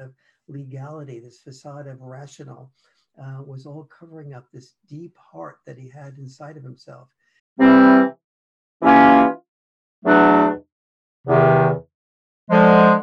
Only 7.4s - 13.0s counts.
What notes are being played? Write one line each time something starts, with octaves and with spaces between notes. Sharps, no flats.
C3 E3 G3 C4
E3 G3 A#3 C#4 F4
E2 B2 F#3 A3 D4
E2 C3 D#3
D3 F3 G#3